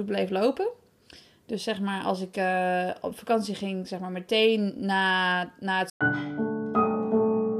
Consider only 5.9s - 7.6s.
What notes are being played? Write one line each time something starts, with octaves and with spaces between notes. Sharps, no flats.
D3 F#6
A3
A3 D#6
A3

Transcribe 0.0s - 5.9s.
ik bleef lopen. Dus zeg maar, als ik uh, op vakantie ging, zeg maar meteen na, na het